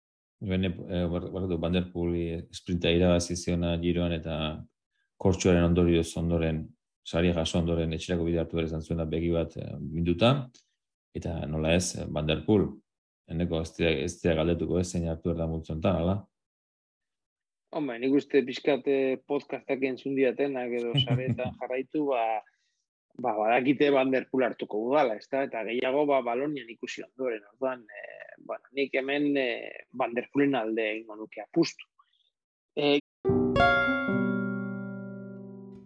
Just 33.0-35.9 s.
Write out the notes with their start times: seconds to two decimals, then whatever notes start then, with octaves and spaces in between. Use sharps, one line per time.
33.25 B1 G4
33.56 C#5 F5
33.86 C4
34.08 B2 G3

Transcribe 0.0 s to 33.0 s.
Bene, eh, barkatu, Banderpool sprinta irabazi ziona giroan eta kortxoaren ondorioz ondoren, sari jaso ondoren etxerako bide hartu berezan zuen begi bat eh, minduta, eta nola ez, Banderpool, eneko ez dira galdetuko ez, zein hartu erda multzontan, ala? Hombre, nik uste pixkate podcastak entzun diatenak edo saretan jarraitu, ba, ba, badakite banderpul hartuko udala, ez da? Eta gehiago, ba, balonian ikusi ondoren, orduan, e, bueno, nik hemen e, banderpulen alde ingo nuke apustu. E,